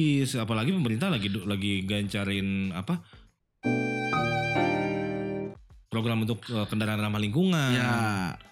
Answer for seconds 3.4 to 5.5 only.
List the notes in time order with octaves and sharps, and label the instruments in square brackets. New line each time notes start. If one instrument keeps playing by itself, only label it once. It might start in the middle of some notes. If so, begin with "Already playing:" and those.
[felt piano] B2 A3 D4 [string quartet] G5
[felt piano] D#1 A#2 [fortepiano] D#6
[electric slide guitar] G3 D#4 [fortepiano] C4 D4 F4